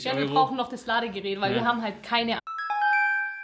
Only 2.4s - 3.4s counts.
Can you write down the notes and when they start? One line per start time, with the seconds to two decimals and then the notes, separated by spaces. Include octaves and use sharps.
2.47 E6
2.58 G#6
2.70 G#5
2.82 G6
2.93 D7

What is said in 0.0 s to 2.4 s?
ja, Euro. Ja, wir brauchen noch das Ladegerät, weil ja. wir haben halt keine